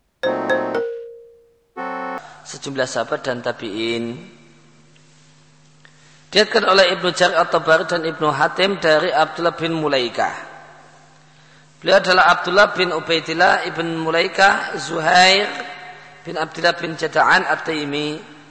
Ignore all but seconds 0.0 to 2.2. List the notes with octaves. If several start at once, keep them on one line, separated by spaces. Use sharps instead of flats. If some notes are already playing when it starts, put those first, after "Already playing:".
A#2 F#3 A3 C4 D#4 C5
C5
A#4
F#3 C4 F#4 A4